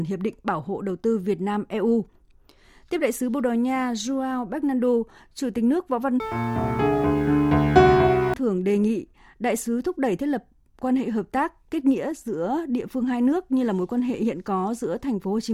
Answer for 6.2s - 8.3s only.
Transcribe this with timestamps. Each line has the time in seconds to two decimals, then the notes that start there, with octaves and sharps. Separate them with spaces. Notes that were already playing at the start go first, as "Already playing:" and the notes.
Already playing: A4
6.31 A#2
6.56 C2
6.79 D3 G#4
7.04 D2
7.27 D3
7.51 D2
7.76 C2 F#4
8.00 C2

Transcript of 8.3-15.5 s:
Thưởng đề nghị đại sứ thúc đẩy thiết lập quan hệ hợp tác kết nghĩa giữa địa phương hai nước như là mối quan hệ hiện có giữa thành phố Hồ Chí